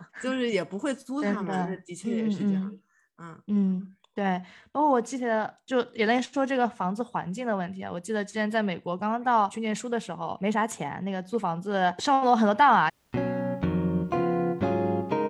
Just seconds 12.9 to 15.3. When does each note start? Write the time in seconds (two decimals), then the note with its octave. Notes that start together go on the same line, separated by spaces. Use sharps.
13.14 B2 F#3 C#4
13.63 F2 D#3 F#3
14.12 C#3 F3 B3 F4
14.61 G#2 F#3 C#4 F4 G#4
15.11 C#3 G#3 D#4 A#4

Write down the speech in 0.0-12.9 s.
就是也不会租他们，的确也是。是这样，嗯嗯。对，包括我记得，就也在说这个房子环境的问题啊。我记得之前在美国刚刚到去念书的时候，没啥钱，那个租房子上了很多当啊。